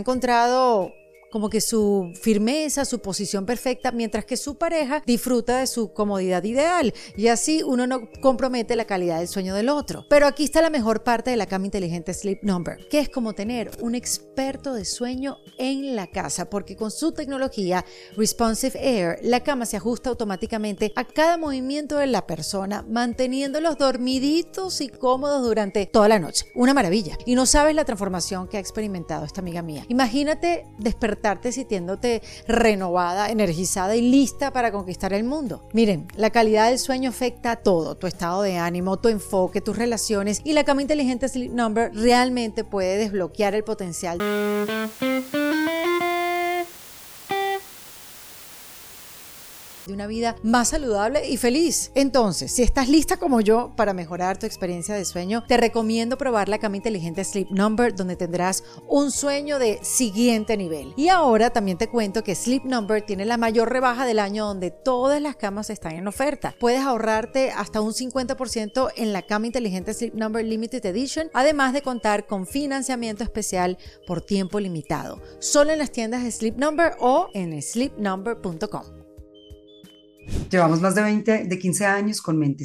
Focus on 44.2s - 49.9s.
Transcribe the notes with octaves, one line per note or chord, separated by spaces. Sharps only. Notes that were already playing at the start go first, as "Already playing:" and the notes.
Already playing: G#3
A3
C4
D4
D#4
E4
F4
F4
G4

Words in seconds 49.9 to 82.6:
de una vida más saludable y feliz. Entonces, si estás lista como yo para mejorar tu experiencia de sueño, te recomiendo probar la cama inteligente Sleep Number donde tendrás un sueño de siguiente nivel. Y ahora también te cuento que Sleep Number tiene la mayor rebaja del año donde todas las camas están en oferta. Puedes ahorrarte hasta un 50% en la cama inteligente Sleep Number Limited Edition, además de contar con financiamiento especial por tiempo limitado, solo en las tiendas de Sleep Number o en sleepnumber.com. Llevamos más de 20, de 15 años con Mente